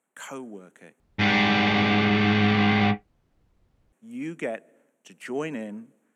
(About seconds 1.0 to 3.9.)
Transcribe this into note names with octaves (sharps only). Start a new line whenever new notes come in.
G#2 G3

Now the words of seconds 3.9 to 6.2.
You get to join in